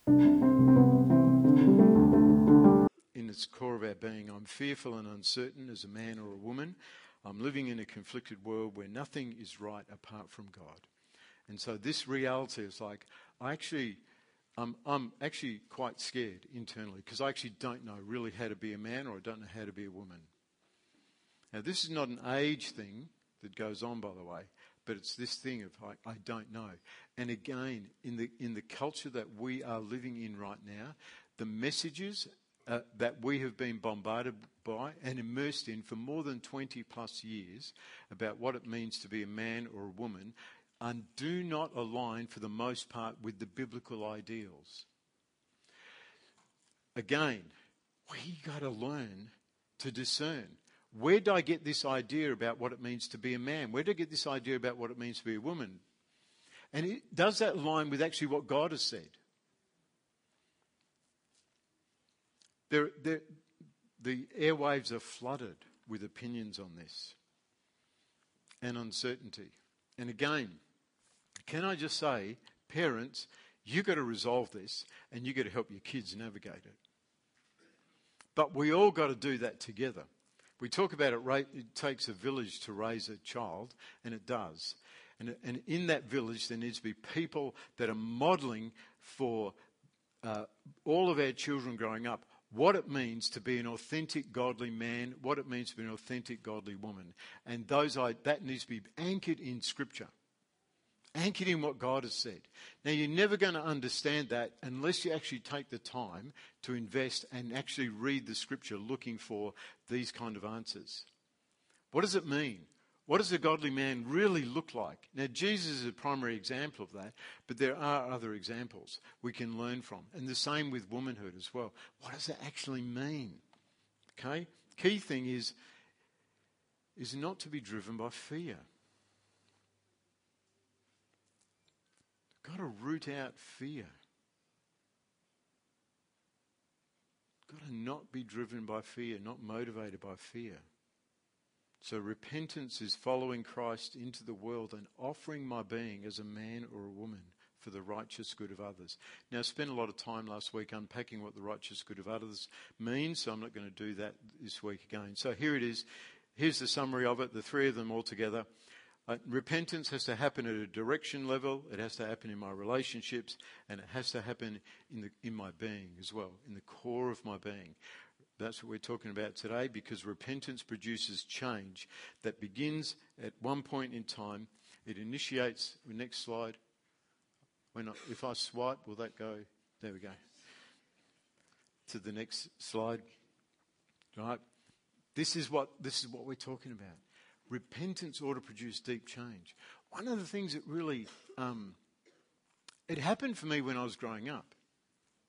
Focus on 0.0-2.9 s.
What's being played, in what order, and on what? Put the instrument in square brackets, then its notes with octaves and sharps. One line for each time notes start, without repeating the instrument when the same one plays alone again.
[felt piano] C2 [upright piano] D4
[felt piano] C3
[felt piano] C3 [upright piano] C4
[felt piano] C2
[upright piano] C4
[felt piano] C2 [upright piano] B3
[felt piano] C3
[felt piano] E3 [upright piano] C4
[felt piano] C3
[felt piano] D3 [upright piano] C4
[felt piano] D3
[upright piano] G3
[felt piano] G3 [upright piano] A3
[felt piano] D2
[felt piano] D2 [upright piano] A3
[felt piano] D3
D3
G3